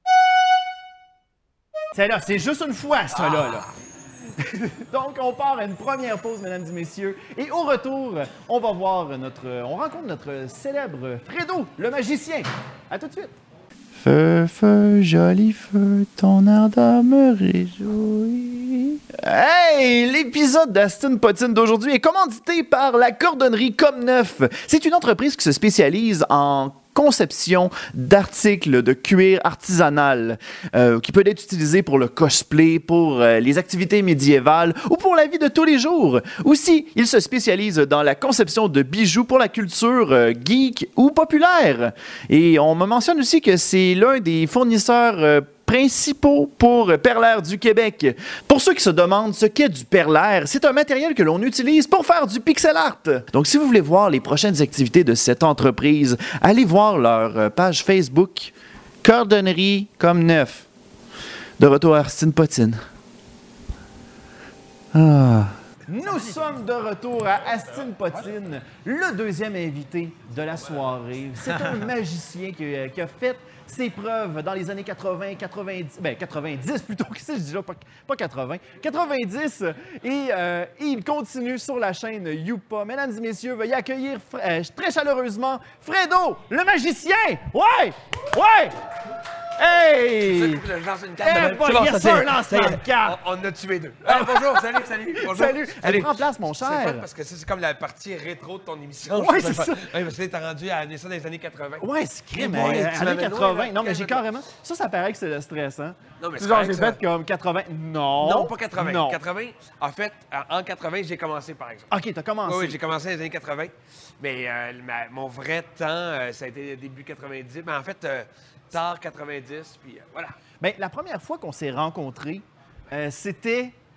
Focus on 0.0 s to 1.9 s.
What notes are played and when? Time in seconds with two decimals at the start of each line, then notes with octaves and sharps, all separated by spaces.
0.06 F#5
1.74 D#5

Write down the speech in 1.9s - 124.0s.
c'est là. C'est juste une fois, ça, là. là. Donc, on part à une première pause, mesdames et messieurs. Et au retour, on va voir notre. On rencontre notre célèbre Fredo, le magicien. À tout de suite. Feu, feu, joli feu, ton ardeur me réjouit. Hey! L'épisode d'Aston Potine d'aujourd'hui est commandité par la cordonnerie Comme Neuf. C'est une entreprise qui se spécialise en conception d'articles de cuir artisanal euh, qui peut être utilisé pour le cosplay, pour euh, les activités médiévales ou pour la vie de tous les jours. Aussi, il se spécialise dans la conception de bijoux pour la culture euh, geek ou populaire. Et on me mentionne aussi que c'est l'un des fournisseurs principaux pour perlaire du Québec. Pour ceux qui se demandent ce qu'est du perlaire, c'est un matériel que l'on utilise pour faire du pixel art. Donc si vous voulez voir les prochaines activités de cette entreprise, allez voir leur euh, page Facebook Cordonnerie comme neuf. De retour à Arstine Potine. Ah. Nous sommes de retour à Astin Potine, le deuxième invité de la soirée. C'est un magicien qui a fait ses preuves dans les années 80, 90, ben 90 plutôt, que je dis déjà pas, pas 80, 90, et, euh, il continue sur la chaîne Youpa. Mesdames et messieurs, veuillez accueillir euh, très chaleureusement Fredo, le magicien! Ouais! Ouais! Hey! Je lance une carte. Eh, de C'est bon, c'est- carte. On, on a tué deux. Bonjour, salut, salut. Bonjour. Salut. Allez, prends place, mon C'est cher. fun parce que ça, c'est comme la partie rétro de ton émission. Ouais, Je c'est ça. Ouais, parce que t'as rendu à ça dans les années 80. Ouais, c'est crime, Eh tu années m'amènes 80. loin, là. non, mais j'ai carrément. Ça, ça paraît que c'est le stress, hein? Non, mais c'est genre, j'ai ça. fait comme 80. Non. Non, pas 80. Non. 80, en fait, en en 80, j'ai commencé, par exemple. OK, t'as commencé. Oui, oui, j'ai commencé dans les années 80. Mais euh, ma- mon vrai temps, euh, ça a été début 90. Mais en fait, euh, tard 90, puis euh, voilà. Ben, la première fois qu'on s'est rencontrés, euh, c'était